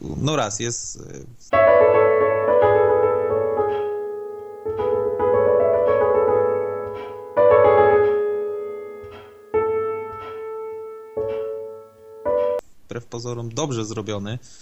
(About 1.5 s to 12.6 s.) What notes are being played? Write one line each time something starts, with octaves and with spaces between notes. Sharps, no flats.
C#5 E5
B4 D5
A4
A4 C#5
A4 C#5
B4 D5
G#4 B4
A4
G#4 B4
A4
A4 C#5
G#4
A4
G#4 B4
A4
A4
G#4 B4
A4 C#5
B4 D5
C#5 E5
B4 D5
A4 C#5
G#4 B4
A4
G#4 B4
B4 D5
A4 C#5
G#4
G#4
G#4
A4
A4 C#5
B4 D5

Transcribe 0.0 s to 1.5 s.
no raz, jest y,